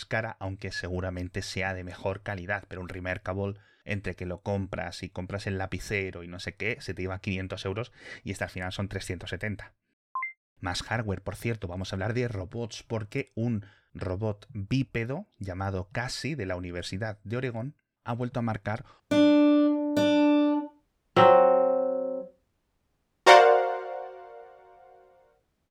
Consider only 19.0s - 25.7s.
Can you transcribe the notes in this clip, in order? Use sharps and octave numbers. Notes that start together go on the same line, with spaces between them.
D4
D4
F#3 C4
F#4 A#4 C5 D5 F5 F#5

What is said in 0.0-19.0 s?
cara, aunque seguramente sea de mejor calidad, pero un Remarkable, entre que lo compras y compras el lapicero y no sé qué, se te lleva 500 euros y esta al final son 370. Más hardware, por cierto, vamos a hablar de robots, porque un robot bípedo llamado Cassie de la Universidad de Oregón ha vuelto a marcar